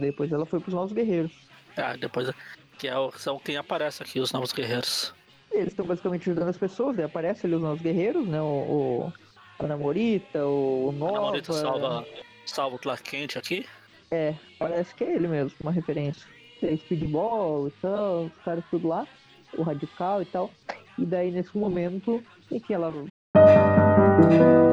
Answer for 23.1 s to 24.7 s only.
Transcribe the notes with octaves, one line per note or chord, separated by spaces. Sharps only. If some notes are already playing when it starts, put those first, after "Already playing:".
G2 D#5
G2
G2
G3
E3
B3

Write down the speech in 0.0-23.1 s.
Depois ela foi pros Novos Guerreiros. Ah, depois. Que é o- são quem aparece aqui, os novos guerreiros. Eles estão basicamente ajudando as pessoas, daí aparece ali os Novos Guerreiros, né? O, o a Namorita, o A Nova... Namorita salva, salva o Clark Kent aqui. É, parece que é ele mesmo, uma referência. Tem Speedball e tal, os caras tudo lá, o Radical e tal. E daí nesse momento, enfim, ela